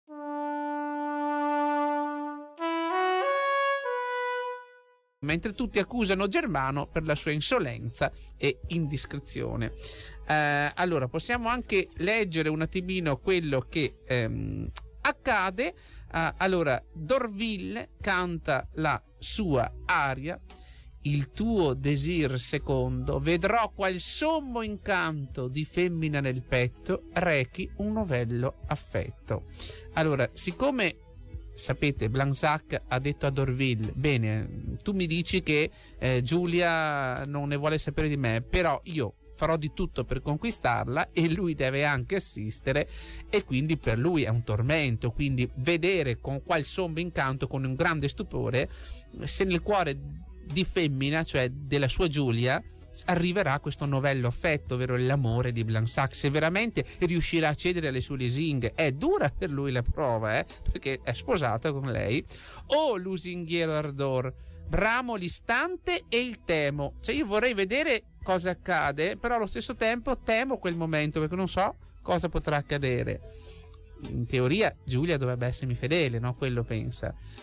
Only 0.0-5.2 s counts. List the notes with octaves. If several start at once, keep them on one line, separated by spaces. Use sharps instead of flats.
D4
E4
F#4
C#5
B4